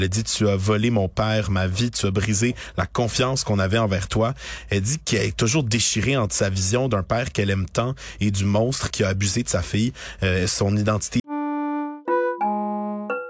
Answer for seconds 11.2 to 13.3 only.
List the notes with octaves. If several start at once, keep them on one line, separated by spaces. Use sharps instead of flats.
D4
F4 B4
G#3 G#5
B4